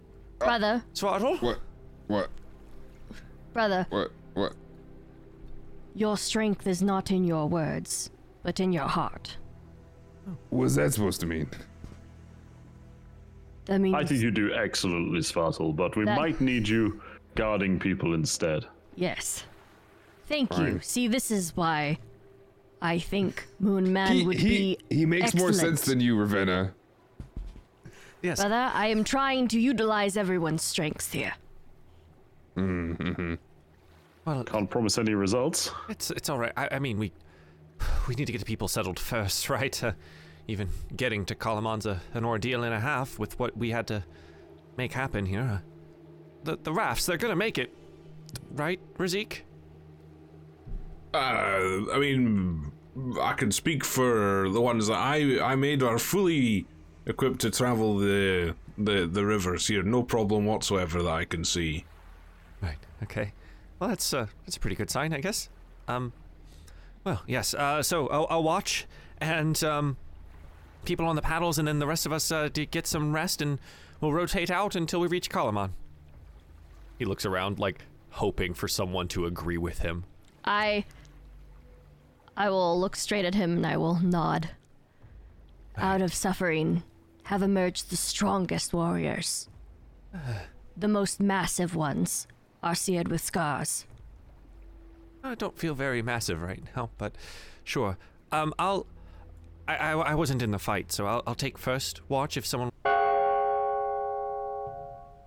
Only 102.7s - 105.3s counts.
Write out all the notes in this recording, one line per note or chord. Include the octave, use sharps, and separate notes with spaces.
G#4 C#5 F5 G5 C#6 F#6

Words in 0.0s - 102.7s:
Brother, Swaddle? What? What? brother, What? What? your strength is not in your words, but in your heart. What's that supposed to mean? That means I think you do excellently, Svartal, but we That- might need you guarding people instead. yes. Thank you. See, this is why I think Moonman He, would he, be he makes more excellent. sense than you, Ravenna. Yes. Brother, I am trying to utilize everyone's strengths here. Mm-hmm. Well, Can't promise any results. it's it's all right. I, I mean, we we need to get the people settled first, right? Uh, even getting to Kalaman's a, an ordeal and a half with what we had to make happen here. The the rafts, they're gonna make it, right, Razik? Uh, I mean, I can speak for the ones that I I made are fully equipped to travel the the the rivers here. No problem whatsoever that I can see. Right. Okay. Well, that's uh, that's a pretty good sign, I guess. Um, well, yes. Uh, so I'll, I'll watch, and um, people on the paddles, and then the rest of us uh, get some rest, and we'll rotate out until we reach Kalaman. He looks around, like hoping for someone to agree with him. I I will look straight at him and I will nod. Out of suffering have emerged the strongest warriors. The most massive ones are seared with scars. I don't feel very massive right now, but sure. Um, I'll. I, I, I wasn't in the fight, so I'll, I'll take first watch if someone